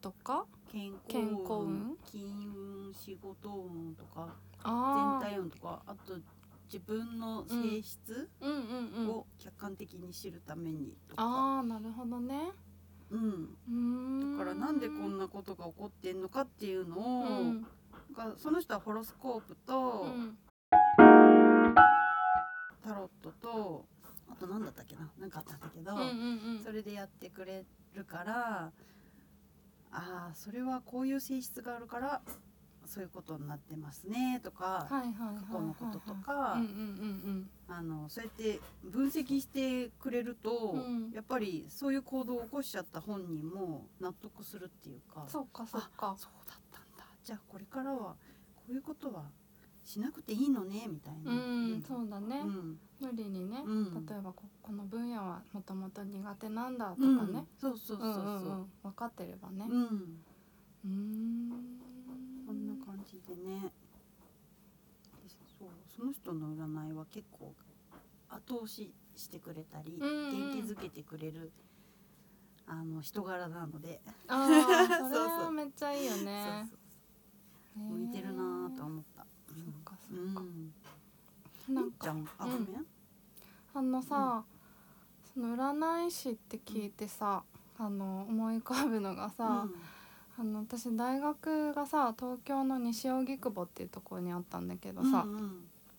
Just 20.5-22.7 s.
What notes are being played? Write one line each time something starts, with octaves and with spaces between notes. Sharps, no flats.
F#5 G#5
G#3 A#3 D#4 F4 F#4
F#5 G#5 E6 F#6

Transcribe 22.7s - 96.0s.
タロットとあと何だったっけな？何かあったんだけど、うんうんうん。それでやってくれるからああそれはこういう性質があるからそういうことになってますねとか、はいはい過去のこととかそうやって分析してくれると、うん。やっぱりそういう行動を起こしちゃった本人も納得するっていうかうんそうかそうか。そうだったんだ。じゃあこれからはこういうことはしなくていいのねみたいな。うん、そうだね、うん。無理にね、うん。例えばここの分野はもともと苦手なんだとかうん。ね、そうそうそうそう。んんん。分かってればね。うん、感じでね。でそうその人の占いは結構後押ししてくれたり、うんうん。元気づけてくれるあの人柄なので、ああ それはうめっちゃいいよね。向いてるなぁと思った。そっかそっか、うん。なんかあ、うん。あのさ、その占い師って聞いてさ、あの思い浮かぶのがさ、あの私大学がさ東京の西荻窪っていうところにあったんだけどさ、うんうん。